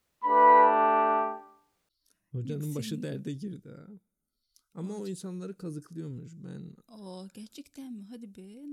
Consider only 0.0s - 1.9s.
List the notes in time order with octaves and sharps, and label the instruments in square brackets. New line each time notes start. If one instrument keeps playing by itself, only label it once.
[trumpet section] A3 D4 G4 B4 B5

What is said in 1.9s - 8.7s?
Hocanın başı derde girdi ha. Ama o insanları kazıklıyormuş ben. Oo gerçekten mi? Hadi be.